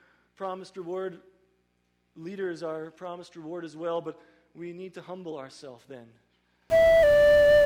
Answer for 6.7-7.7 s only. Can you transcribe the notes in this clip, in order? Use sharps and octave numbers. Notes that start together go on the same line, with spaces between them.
E5
D5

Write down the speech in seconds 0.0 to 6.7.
promised reward, leaders are promised reward as well, but we need to humble ourselves then.